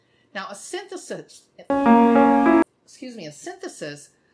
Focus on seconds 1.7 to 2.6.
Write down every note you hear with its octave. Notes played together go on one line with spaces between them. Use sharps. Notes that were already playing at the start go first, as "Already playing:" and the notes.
Already playing: C#4
A#3
C#4
E4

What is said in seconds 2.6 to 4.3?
excuse me, a synthesis